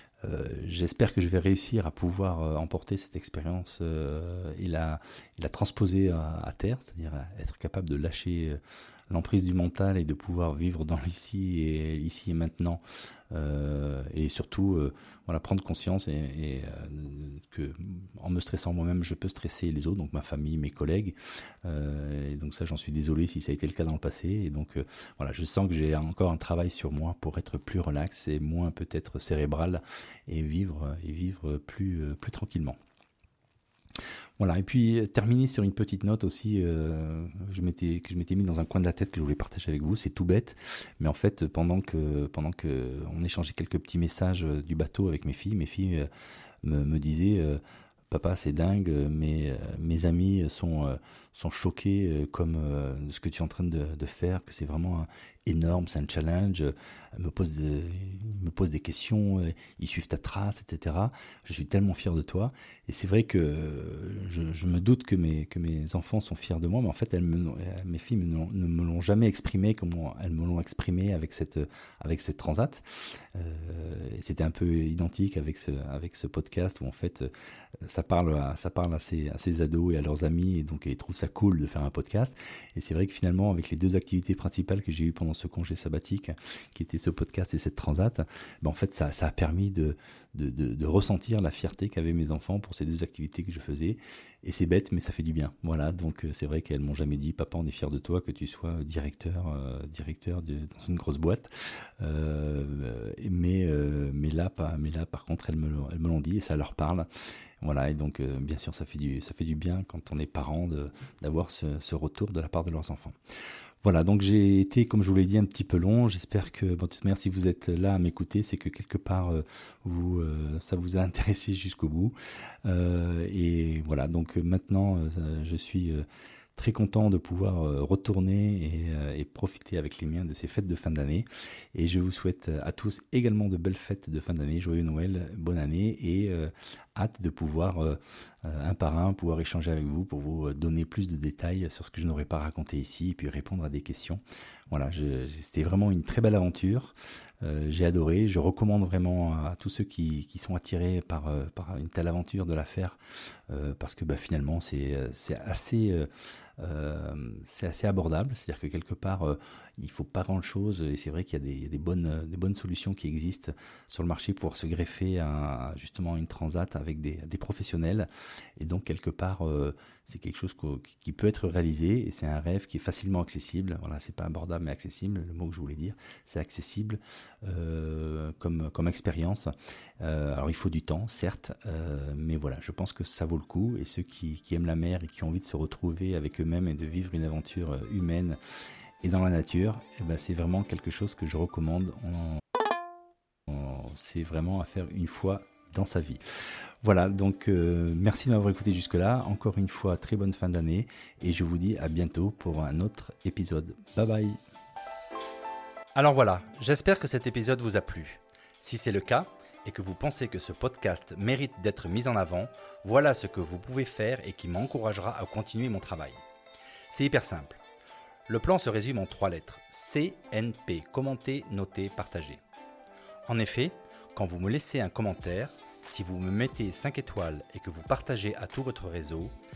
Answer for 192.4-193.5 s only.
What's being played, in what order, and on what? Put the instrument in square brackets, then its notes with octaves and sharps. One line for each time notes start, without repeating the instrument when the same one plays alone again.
[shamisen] B4
A4
G#4
F4